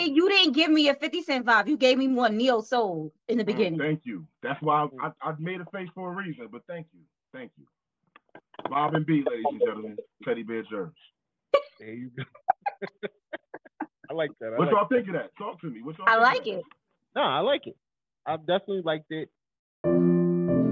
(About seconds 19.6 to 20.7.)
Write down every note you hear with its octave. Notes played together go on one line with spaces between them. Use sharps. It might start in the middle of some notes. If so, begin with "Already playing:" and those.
F3 C4 D5
C3 A3 D4 D5